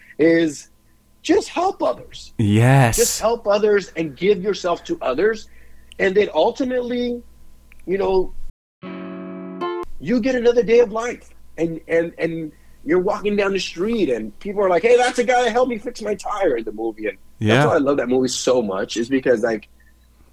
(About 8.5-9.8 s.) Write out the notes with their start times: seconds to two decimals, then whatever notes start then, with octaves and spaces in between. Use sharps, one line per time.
8.83 F#3 C#4 E4
9.61 F4 A4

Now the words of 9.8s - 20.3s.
you get another day of life. And and and you're walking down the street and people are like, Hey, that's the guy that helped me fix my tire in the movie. And yeah. that's why I love that movie so much, is because like